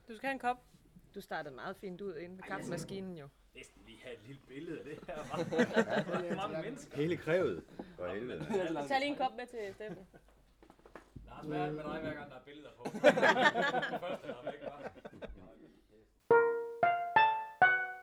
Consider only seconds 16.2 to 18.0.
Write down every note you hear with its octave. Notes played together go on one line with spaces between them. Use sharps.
A#4
F5
A5
F#5